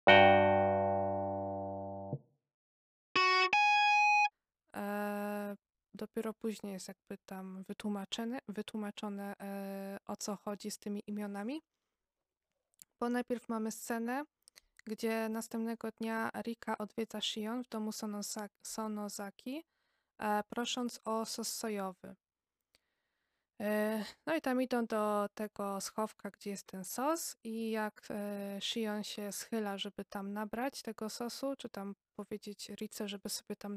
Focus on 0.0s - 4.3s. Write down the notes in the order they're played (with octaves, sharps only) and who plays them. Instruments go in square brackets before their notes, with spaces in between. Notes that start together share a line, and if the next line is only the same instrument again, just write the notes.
[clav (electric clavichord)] G2 F#4 G5 A#5
[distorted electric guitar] F#4
G#5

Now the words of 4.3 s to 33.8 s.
E, dopiero później jest jakby tam wytłumaczone, wytłumaczone e, o co chodzi z tymi imionami. Bo najpierw mamy scenę, gdzie następnego dnia Rika odwiedza Shion w domu Sonoza- Sonozaki, e, prosząc o sos sojowy. E, No i tam idą do tego schowka, gdzie jest ten sos i jak e, Shion się schyla, żeby tam nabrać tego sosu, czy tam powiedzieć Rice, żeby sobie tam